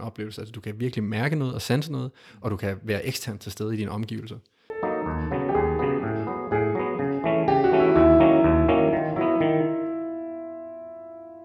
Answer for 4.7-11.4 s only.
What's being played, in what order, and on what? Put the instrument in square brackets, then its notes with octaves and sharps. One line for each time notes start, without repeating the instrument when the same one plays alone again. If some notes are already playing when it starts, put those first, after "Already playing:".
Already playing: [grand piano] A4
[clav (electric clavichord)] F#3 A#3 D#4
D#2
C#3 F#3 B3
[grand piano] G4
[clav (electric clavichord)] D#2 [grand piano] G#4
[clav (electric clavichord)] C#3 F#3 B3
A2
F#3 B3
[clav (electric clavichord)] A2 [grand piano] G#4
[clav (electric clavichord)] F#3 B3
C#3
E3 A3 C#4
[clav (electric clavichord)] C#3 [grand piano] G4
[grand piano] F#4
[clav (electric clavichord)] E3 A3 C#4
[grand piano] E4
[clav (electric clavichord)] D#2 [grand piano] E4
[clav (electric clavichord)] D#3 F#3 A#3 C#4
D#2
D#3 F#3 A#3 C#4
[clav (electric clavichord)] D#3 [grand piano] F4
[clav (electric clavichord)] F#3 B3 [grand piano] E4
[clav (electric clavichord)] D#3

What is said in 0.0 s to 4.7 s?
oplevelse. Altså du kan virkelig mærke noget og sanse noget, og du kan være ekstern til stede i dine omgivelser.